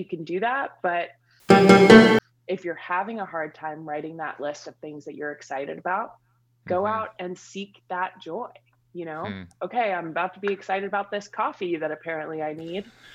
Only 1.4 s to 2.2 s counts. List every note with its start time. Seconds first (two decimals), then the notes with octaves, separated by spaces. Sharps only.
1.50 G3
1.69 G3
1.90 A3